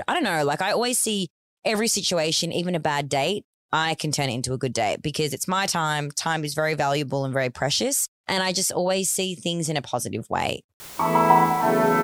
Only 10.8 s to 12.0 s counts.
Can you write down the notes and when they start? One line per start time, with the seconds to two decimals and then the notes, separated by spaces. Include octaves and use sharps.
10.99 E2 E3 A3 E4 A5 C#6
11.15 B5 E6
11.30 F#5 B5
11.45 F#5
11.60 E2 C#3 F#3 A3 E5 A5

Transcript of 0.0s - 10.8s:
I don't know. Like I always see every situation, even a bad date, I can turn it into a good date because it's my time. Time is very valuable and very precious. And I just always see things in a positive way.